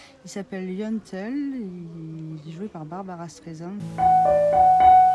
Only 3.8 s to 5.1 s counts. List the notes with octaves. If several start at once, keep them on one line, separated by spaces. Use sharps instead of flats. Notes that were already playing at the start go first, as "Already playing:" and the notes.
Already playing: A2 E3
F#5
D5
F#5
F#5